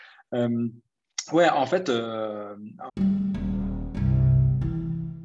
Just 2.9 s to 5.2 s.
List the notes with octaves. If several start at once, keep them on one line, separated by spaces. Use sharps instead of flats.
G3 A3
D#1
G1 C2
E3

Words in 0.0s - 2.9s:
Euh, ouais, en fait, euh,